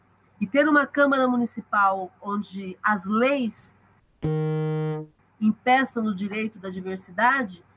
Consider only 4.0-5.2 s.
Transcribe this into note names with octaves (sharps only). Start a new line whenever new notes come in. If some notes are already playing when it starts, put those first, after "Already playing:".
D#3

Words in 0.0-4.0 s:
E ter uma Câmara Municipal onde as leis